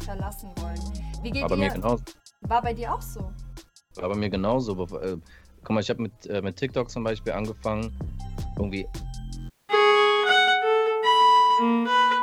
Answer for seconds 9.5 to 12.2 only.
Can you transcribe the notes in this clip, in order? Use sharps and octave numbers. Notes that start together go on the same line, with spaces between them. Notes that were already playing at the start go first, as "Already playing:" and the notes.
G#4 C#6
F#5
A4
B5
A#3
B4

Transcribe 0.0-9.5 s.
verlassen wollen. Wie geht aber ihr? War bei dir auch so? War bei mir genauso. Guck mal, ich habe mit, äh, mit TikTok zum Beispiel angefangen. Irgendwie